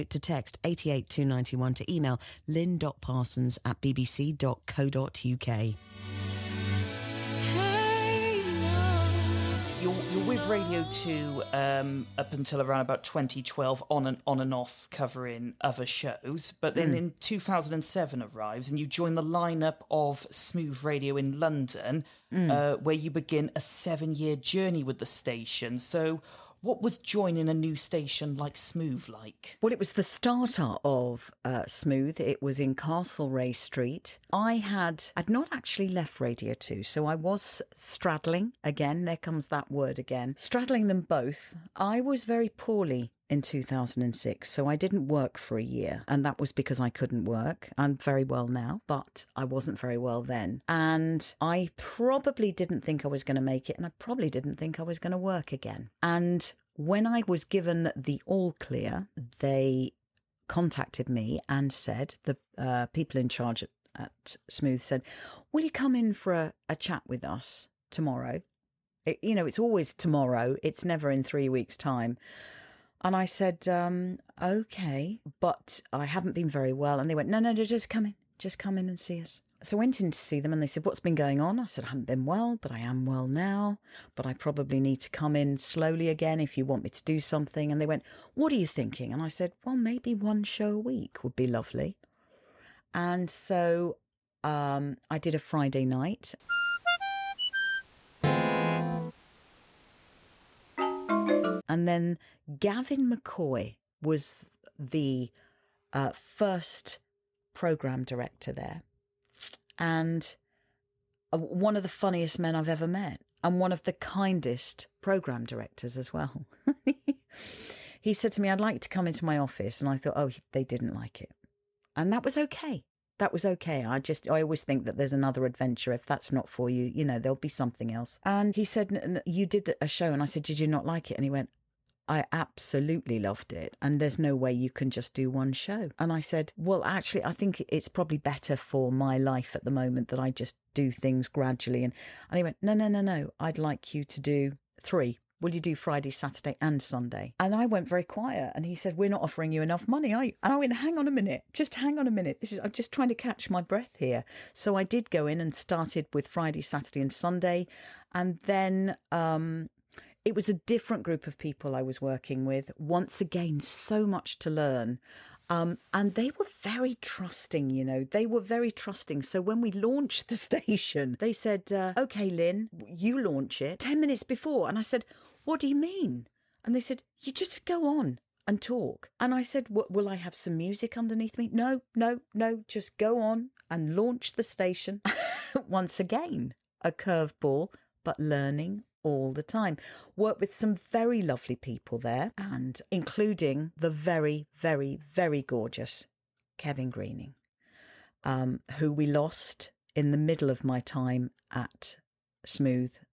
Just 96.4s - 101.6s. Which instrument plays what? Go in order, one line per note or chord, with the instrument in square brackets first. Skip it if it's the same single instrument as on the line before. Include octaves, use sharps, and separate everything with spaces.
[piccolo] F6
F5
G5
F#7
G6
[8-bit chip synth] D3 [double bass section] E3 A3 B3 [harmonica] G#3 [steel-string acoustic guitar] C4 F4
[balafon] C#4 F#4 D#5 G#5 A5
G#3 E4 D#5 E5 C6 C#6
D#4 F4 C5 D5 D#5
F#3 A4 D6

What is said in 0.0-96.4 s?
to text 88291 to email lynn.parsons at bbc.co.uk. with Radio 2 um, up until around about 2012, on and on and off, covering other shows. But then in 2007 arrives, and you join the lineup of Smooth Radio in London, uh, where you begin a seven year journey with the station. So, what was joining a new station like Smooth like? Well, it was the starter of uh, Smooth. It was in Castlereagh Street. I had, I'd not actually left Radio 2, so I was straddling, again, there comes that word again, straddling them both. I was very poorly in 2006, so I didn't work for a year, and that was because I couldn't work. I'm very well now, but I wasn't very well then. And I probably didn't think I was going to make it, and I probably didn't think I was going to work again. And when I was given the all clear, they contacted me and said, the uh, people in charge at, at Smooth said, Will you come in for a, a chat with us tomorrow? It, you know, it's always tomorrow, it's never in three weeks' time. And I said, um, okay, but I haven't been very well. And they went, no, no, no, just come in, just come in and see us. So I went in to see them and they said, what's been going on? I said, I haven't been well, but I am well now, but I probably need to come in slowly again if you want me to do something. And they went, what are you thinking? And I said, well, maybe one show a week would be lovely. And so, um, I did a Friday night